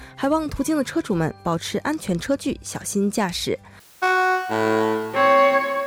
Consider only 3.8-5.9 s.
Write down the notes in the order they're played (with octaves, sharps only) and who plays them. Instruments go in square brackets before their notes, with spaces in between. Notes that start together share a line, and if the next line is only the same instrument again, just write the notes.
[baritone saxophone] F#4
A2
[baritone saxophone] C4 [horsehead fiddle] C#5